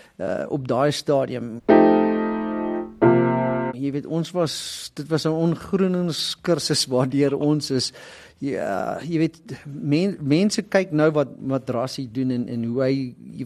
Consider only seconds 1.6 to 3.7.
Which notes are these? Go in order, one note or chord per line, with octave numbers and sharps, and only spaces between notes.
F3 A3 C4 D#4 G4
C3 F3 A#3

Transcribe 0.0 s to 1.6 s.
uh op daai stadium.